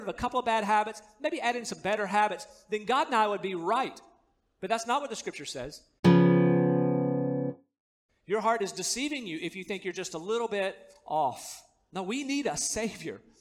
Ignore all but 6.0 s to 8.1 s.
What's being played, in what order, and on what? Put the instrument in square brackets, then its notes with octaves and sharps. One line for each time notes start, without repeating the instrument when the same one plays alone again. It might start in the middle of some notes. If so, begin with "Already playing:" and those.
[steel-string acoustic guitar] C#3 F3 B3